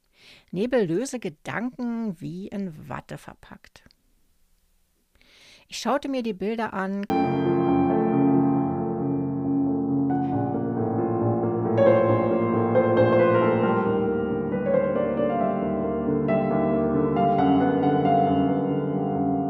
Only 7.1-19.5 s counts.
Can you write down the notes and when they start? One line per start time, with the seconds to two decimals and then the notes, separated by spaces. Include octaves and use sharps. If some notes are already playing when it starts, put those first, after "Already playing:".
Already playing: F#2 F3 A3 G5
7.23 C#3
7.45 F3
7.68 F#2
7.90 A3
8.12 C#3
8.34 F3
8.56 F#2
8.78 A3
9.00 C#3
9.22 F3
9.44 F#2
9.66 A3
9.88 C#3
10.10 F3 F#5
10.32 A#1
10.54 A#3
10.77 A2
10.98 F3
11.21 A#1
11.43 A#3
11.65 A2
11.78 C#5
11.86 F3 C5
12.09 A#1
12.31 A#3
12.53 A2
12.75 F3 C5
12.97 A#1 C5
13.12 C5
13.19 A#3 B4
13.34 A#4
13.41 A2 A4
13.63 G3 A#4
13.85 D#2
14.07 A#3
14.29 D3
14.51 G3 B4
14.66 C#5
14.74 D#2 C5
14.95 A#3 D5
15.17 D3 D5
15.30 F5
15.40 G3 E5
15.62 D#2
15.84 A#3
16.06 D3
16.28 G3 E5
16.50 D#2
16.72 A#3
16.94 D3
17.16 G3 F5
17.38 F#2 F#5
17.60 B3 F#5
17.83 D3 F#5
18.04 G3 F5
18.27 F#2
18.49 B3
18.70 D3
18.93 G3
19.15 F#2